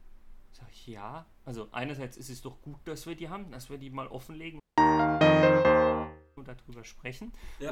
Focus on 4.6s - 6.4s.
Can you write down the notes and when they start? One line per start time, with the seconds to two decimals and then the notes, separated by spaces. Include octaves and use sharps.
4.78 D#2 D#3 A#5
4.99 F5
5.21 F2 D#3 D#5
5.43 C5
5.65 D#2 D#3 C5